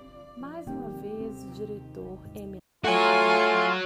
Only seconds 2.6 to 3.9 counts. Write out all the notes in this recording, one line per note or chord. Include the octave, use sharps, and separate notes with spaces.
A3 F4 F#4 C#5 G#5